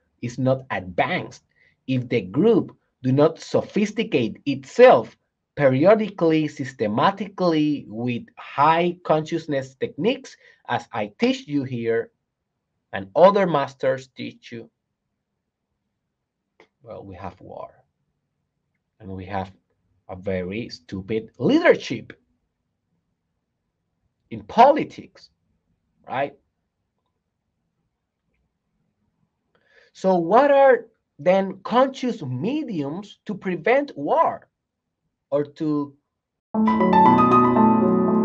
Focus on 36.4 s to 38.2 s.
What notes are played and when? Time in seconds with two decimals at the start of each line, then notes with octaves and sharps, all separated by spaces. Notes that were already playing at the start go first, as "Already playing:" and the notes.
36.54 A3
36.67 B5
36.80 F#3 B5
36.93 A5
37.05 B2 B5
37.18 D#6
37.31 B2 D#6
37.44 B5
37.56 A3 A5
37.82 F#3
38.08 A3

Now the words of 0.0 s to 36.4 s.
is not advanced, if the group do not sophisticate itself periodically, systematically with high consciousness techniques, as I teach you here, and other masters teach you, well, we have war. And we have a very stupid leadership in politics, right? So, what are then conscious mediums to prevent war or to